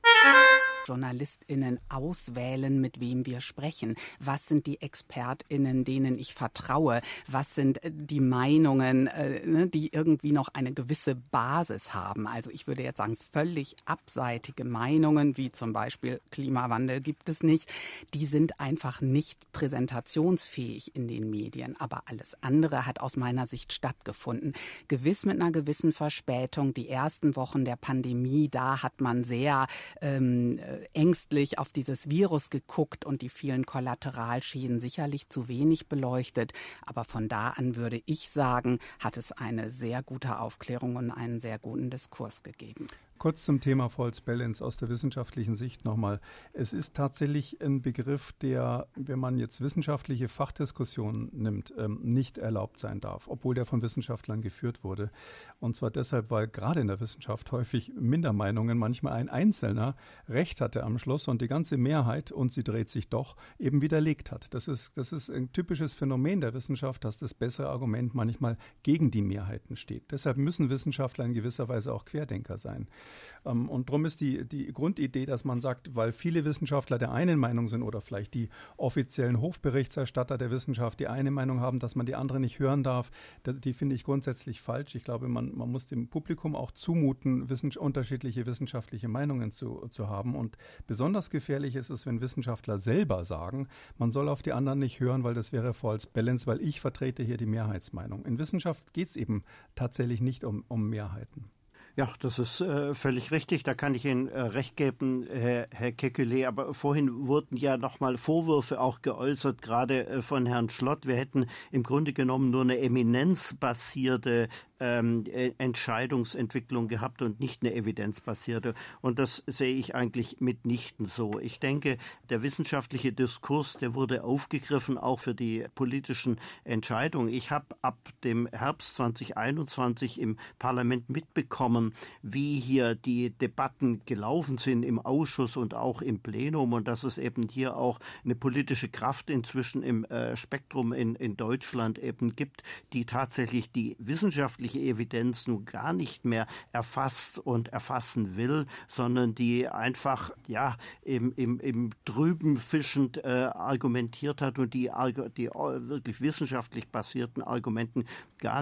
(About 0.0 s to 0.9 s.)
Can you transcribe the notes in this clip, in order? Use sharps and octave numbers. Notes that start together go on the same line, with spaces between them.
A#4
A4
C#4
C5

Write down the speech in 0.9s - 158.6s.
JournalistInnen auswählen, mit wem wir sprechen. Was sind die ExpertInnen, denen ich vertraue? Was sind äh, die Meinungen, äh, ne, die irgendwie noch eine gewisse Basis haben? Also ich würde jetzt sagen, völlig abseitige Meinungen, wie zum Beispiel Klimawandel gibt es nicht. Die sind einfach nicht präsentationsfähig in den Medien. Aber alles andere hat aus meiner meiner Sicht stattgefunden. Gewiss mit einer gewissen Verspätung. Die ersten Wochen der Pandemie, da hat man sehr ähm, äh, ängstlich auf dieses Virus geguckt und die vielen Kollateralschäden sicherlich zu wenig beleuchtet. Aber von da an würde ich sagen, hat es eine sehr gute Aufklärung und einen sehr guten Diskurs gegeben. Kurz zum Thema False Balance aus der wissenschaftlichen Sicht nochmal. Es ist tatsächlich ein Begriff, der, wenn man jetzt wissenschaftliche Fachdiskussionen nimmt, ähm, nicht erlaubt sein darf, obwohl der von Wissenschaftlern geführt wurde. Und zwar deshalb, weil gerade in der Wissenschaft häufig Mindermeinungen, manchmal ein Einzelner Recht hatte am Schluss und die ganze Mehrheit, und sie dreht sich doch, eben widerlegt hat. Das ist, das ist ein typisches Phänomen der Wissenschaft, dass das bessere Argument manchmal gegen die Mehrheiten steht. Deshalb müssen Wissenschaftler in gewisser Weise auch Querdenker sein. Ähm, und darum ist die, die Grundidee, dass man sagt, weil viele Wissenschaftler der einen Meinung sind oder vielleicht die offiziellen Hofberichterstatter der Wissenschaft die eine Meinung haben, dass man die andere nicht hören darf, die finde ich grundsätzlich falsch. Ich glaube, man, man muss dem Publikum auch zumuten, wissens unterschiedliche wissenschaftliche Meinungen zu, zu haben. Und besonders gefährlich ist es, wenn Wissenschaftler selber sagen, man soll auf die anderen nicht hören, weil das wäre false balance, weil ich vertrete hier die Mehrheitsmeinung. In Wissenschaft geht es eben tatsächlich nicht um, um Mehrheiten. Ja, das ist äh, völlig richtig. Da kann ich Ihnen äh, recht geben, Herr, Herr Kekulé. Aber vorhin wurden ja nochmal Vorwürfe auch geäußert, gerade äh, von Herrn Schlott. Wir hätten im Grunde genommen nur eine eminenzbasierte ähm, e, Entscheidungsentwicklung gehabt und nicht eine evidenzbasierte. Und das sehe ich eigentlich mitnichten so. Ich denke, der wissenschaftliche Diskurs, der wurde aufgegriffen auch für die politischen Entscheidungen. Ich habe ab dem Herbst 2021 im Parlament mitbekommen, wie hier die Debatten gelaufen sind im Ausschuss und auch im Plenum und dass es eben hier auch eine politische Kraft inzwischen im äh, Spektrum in, in Deutschland eben gibt, die tatsächlich die wissenschaftliche wissenschaftliche Evidenz nun gar nicht mehr erfasst und erfassen will, sondern die einfach ja im, im, im Trüben fischend äh, argumentiert hat und die, die wirklich wissenschaftlich basierten Argumenten gar